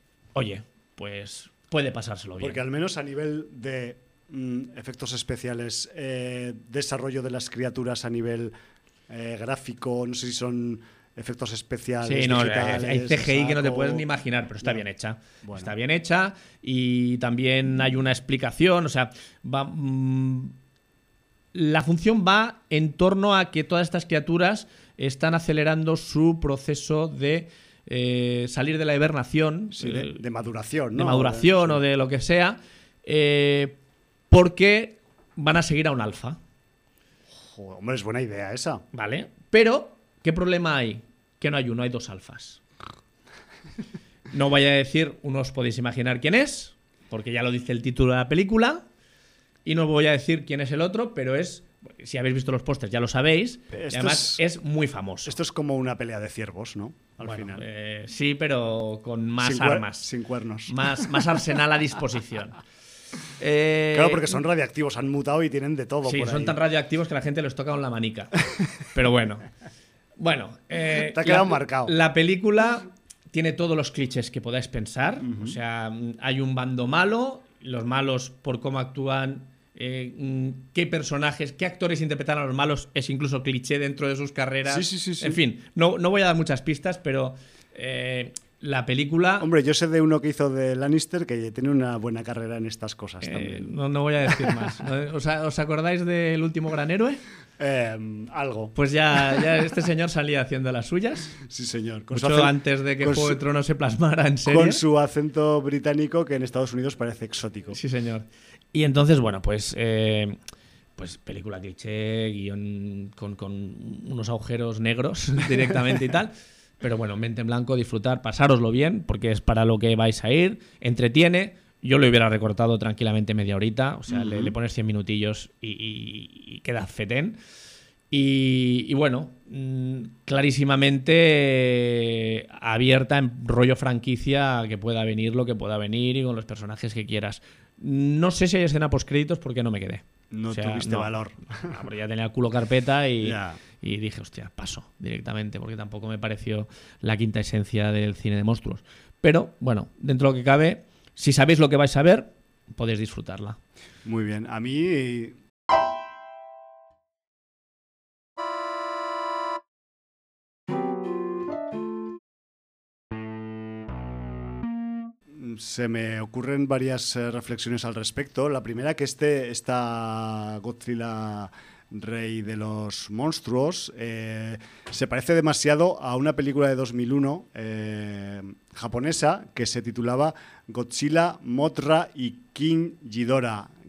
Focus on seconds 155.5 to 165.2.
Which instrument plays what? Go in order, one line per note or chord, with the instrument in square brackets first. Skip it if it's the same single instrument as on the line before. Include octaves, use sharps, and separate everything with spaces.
[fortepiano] E5 G5 B5 C6
[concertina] E4 F4 D5 B5
[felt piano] F#3 B3 G4 [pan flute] C4
[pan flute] F4
[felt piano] D4 D#5 E5
[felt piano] A3 [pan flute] F4
[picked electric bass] A2
B1
A#3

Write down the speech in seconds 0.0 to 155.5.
oye, pues puede pasárselo bien. Porque al menos a nivel de mm, efectos especiales, eh, desarrollo de las criaturas a nivel eh, gráfico, no sé si son efectos especiales. Sí, no, digitales, hay CGI que no te puedes ni imaginar, pero está bien hecha. Bueno. Está bien hecha y también hay una explicación, o sea, va, mm, la función va en torno a que todas estas criaturas están acelerando su proceso de eh, salir de la hibernación, Sí, de, eh, de maduración, de maduración Sí. o de lo que sea, eh, porque van a seguir a un alfa. Joder, hombre, es buena idea esa. ¿Vale? Pero, ¿qué problema hay? Que no hay uno, hay dos alfas. No voy a decir, unos podéis imaginar quién es, porque ya lo dice el título de la película. Y no voy a decir quién es el otro, pero es. Si habéis visto los pósters, ya lo sabéis. y además es- es, muy famoso. Esto es como una pelea de ciervos, ¿no? Al Bueno, final. eh, sí, pero con más sin armas. Sin cuernos. Más, más arsenal a disposición. Eh, Claro, porque son radiactivos, han mutado y tienen de todo. Sí, por son ahí. tan radioactivos que la gente les toca con la manica. Pero bueno. Bueno. eh, Te ha quedado la- marcado. La película tiene todos los clichés que podáis pensar. O sea, hay un bando malo. Los malos, por cómo actúan, eh, mm, qué personajes, qué actores interpretan a los malos, es incluso cliché dentro de sus carreras. Sí, sí, sí, sí. En fin, no, no voy a dar muchas pistas, pero eh, la película. Hombre, yo sé de uno que hizo de Lannister que tiene una buena carrera en estas cosas eh, también. no, no voy a decir más. ¿Os, ¿Os acordáis del último gran héroe? Eh, algo. Pues ya, ya este señor salía haciendo las suyas. Sí, señor. Con Mucho antes de que Juego su- de Tronos se plasmara en serie. con su acento británico que en Estados Unidos parece exótico. Sí, señor. Y entonces, bueno, pues. eh, pues película cliché, guion con, con unos agujeros negros directamente y tal. Pero bueno, mente en blanco, disfrutar, pasároslo bien, porque es para lo que vais a ir. Entretiene. Yo lo hubiera recortado tranquilamente media horita. O sea, le, le pones 100 minutillos y, y- y queda fetén. Y, y bueno, mm, clarísimamente eh, abierta en rollo franquicia que pueda venir lo que pueda venir y con los personajes que quieras. No sé si hay escena post créditos porque no me quedé. No O sea, tuviste no. valor. No, porque ya tenía el culo carpeta y, y dije, hostia, paso directamente porque tampoco me pareció la quinta esencia del cine de monstruos. Pero bueno, dentro de lo que cabe, si sabéis lo que vais a ver, podéis disfrutarla. Muy bien. A mí